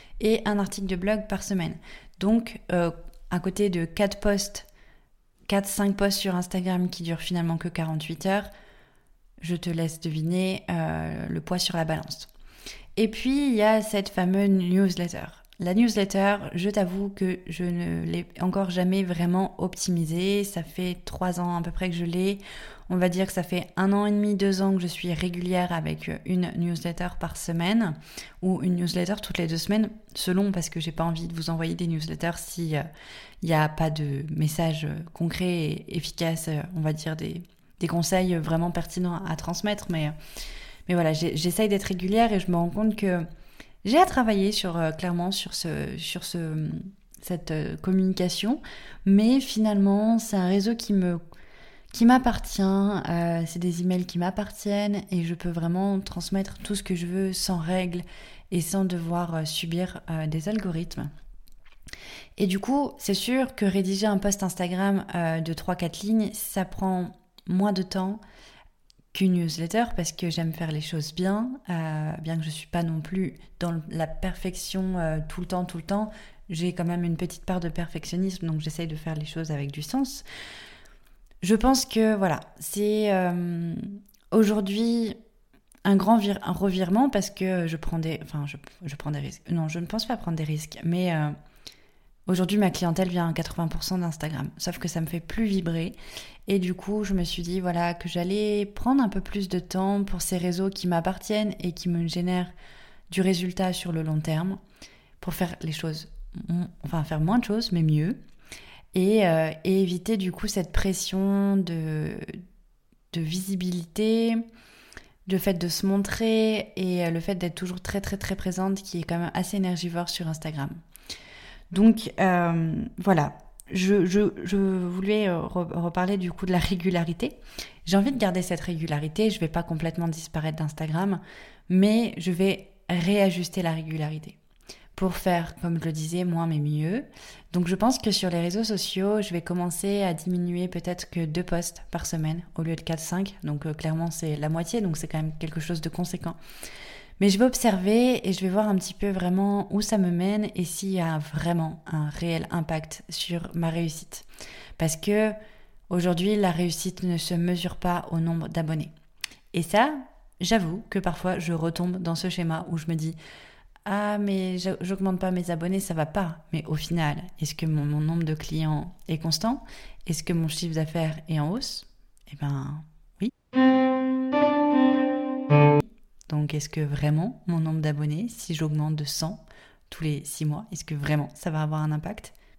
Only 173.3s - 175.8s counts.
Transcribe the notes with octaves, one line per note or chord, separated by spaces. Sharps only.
C4
D4
C4
D3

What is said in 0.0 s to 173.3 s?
et un article de blog par semaine. Donc, euh, à côté de 4 posts, 4-5 posts sur Instagram qui durent finalement que 48 heures, je te laisse deviner euh, le poids sur la balance. Et puis, il y a cette fameuse newsletter. La newsletter, je t'avoue que je ne l'ai encore jamais vraiment optimisée. Ça fait trois ans à peu près que je l'ai. On va dire que ça fait un an et demi, deux ans que je suis régulière avec une newsletter par semaine ou une newsletter toutes les deux semaines, selon parce que j'ai pas envie de vous envoyer des newsletters si il euh, n'y a pas de messages concrets et efficaces, on va dire des, des conseils vraiment pertinents à transmettre. Mais, mais voilà, j'essaye d'être régulière et je me rends compte que j'ai à travailler sur euh, clairement sur ce sur ce cette euh, communication, mais finalement c'est un réseau qui me qui m'appartient, euh, c'est des emails qui m'appartiennent et je peux vraiment transmettre tout ce que je veux sans règles et sans devoir subir des algorithmes. Et du coup, c'est sûr que rédiger un post Instagram de 3-4 lignes, ça prend moins de temps, qu'une newsletter parce que j'aime faire les choses bien, euh, bien que je suis pas non plus dans la perfection euh, tout le temps, tout le temps. J'ai quand même une petite part de perfectionnisme, donc j'essaye de faire les choses avec du sens. Je pense que voilà, c'est euh, aujourd'hui un grand un revirement parce que je prends des, enfin je, je, prends des risques. Non, je ne pense pas prendre des risques, mais Aujourd'hui, ma clientèle vient à 80% d'Instagram, sauf que ça me fait plus vibrer. Et du coup, je me suis dit voilà que j'allais prendre un peu plus de temps pour ces réseaux qui m'appartiennent et qui me génèrent du résultat sur le long terme, pour faire les choses, enfin faire moins de choses, mais mieux, et, euh, et éviter du coup cette pression de, de visibilité, le fait de se montrer et le fait d'être toujours très très très présente qui est quand même assez énergivore sur Instagram. Donc euh, voilà, je, voulais euh, reparler du coup de la régularité. J'ai envie de garder cette régularité, je vais pas complètement disparaître d'Instagram, mais je vais réajuster la régularité pour faire, comme je le disais, moins mais mieux. Donc je pense que sur les réseaux sociaux, je vais commencer à diminuer peut-être que deux posts par semaine au lieu de 4-5. Donc euh, clairement c'est la moitié, donc c'est quand même quelque chose de conséquent. Mais je vais observer et je vais voir un petit peu vraiment où ça me mène et s'il y a vraiment un réel impact sur ma réussite. Parce que aujourd'hui, la réussite ne se mesure pas au nombre d'abonnés. Et ça, j'avoue que parfois je retombe dans ce schéma où je me dis ah mais j'augmente pas mes abonnés, ça va pas. Mais au final, est-ce que mon, nombre de clients est constant? Est-ce que mon chiffre d'affaires est en hausse? Eh ben.